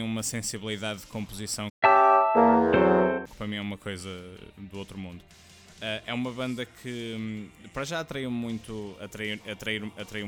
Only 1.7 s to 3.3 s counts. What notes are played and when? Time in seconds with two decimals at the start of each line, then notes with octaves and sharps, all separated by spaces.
1.84 C#4 G4 E5 A5 D6 E6
2.35 E2 A#3
2.74 F#3 C4 A4 C5